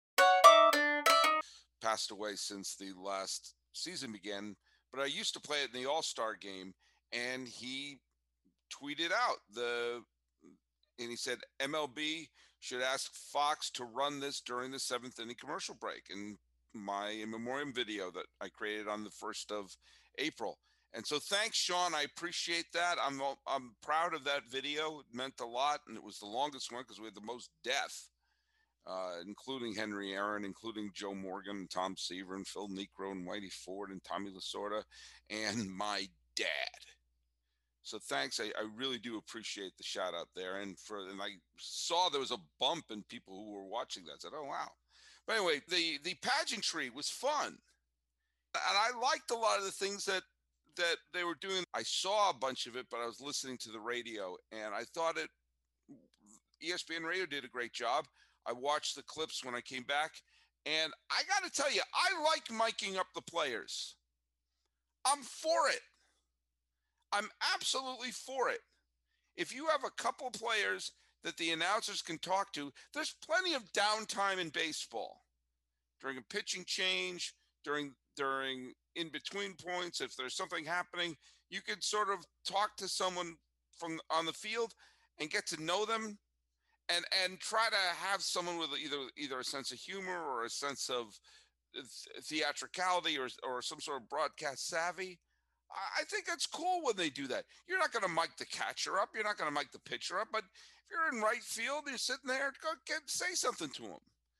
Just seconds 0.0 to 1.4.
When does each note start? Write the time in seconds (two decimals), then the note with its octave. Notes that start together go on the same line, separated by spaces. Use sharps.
0.18 C#5 F#5
0.44 D#4 E5 D6
0.73 D4
1.06 D5 E5
1.24 D#4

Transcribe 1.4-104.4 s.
passed away since the last season began. But I used to play it in the All Star game, and he tweeted out the and he said MLB should ask Fox to run this during the seventh inning commercial break. And my memoriam video that I created on the first of April. And so thanks, Sean. I appreciate that. I'm I'm proud of that video. It meant a lot, and it was the longest one because we had the most death, uh, including Henry Aaron, including Joe Morgan, Tom Seaver, and Phil Niekro, and Whitey Ford, and Tommy Lasorda, and my dad. So thanks. I, I, really do appreciate the shout out there. And for and I saw there was a bump in people who were watching that. I said, "Oh wow." But anyway, the the pageantry was fun, and I liked a lot of the things that that they were doing. I saw a bunch of it, but I was listening to the radio, and I thought it. ESPN Radio did a great job. I watched the clips when I came back, and I got to tell you, I like miking up the players. I'm for it. I'm absolutely for it. If you have a couple players that the announcers can talk to. There's plenty of downtime in baseball during a pitching change, during during in between points. If there's something happening, you could sort of talk to someone from on the field and get to know them and and try to have someone with either either a sense of humor or a sense of theatricality or or some sort of broadcast savvy. I think it's cool when they do that. You're not going to mic the catcher up. You're not going to mic the pitcher up. But if you're in right field, you're sitting there, go get, say something to him.